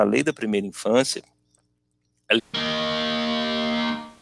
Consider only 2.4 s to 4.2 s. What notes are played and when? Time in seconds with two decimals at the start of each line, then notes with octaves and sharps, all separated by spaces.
2.54 A#3 D#4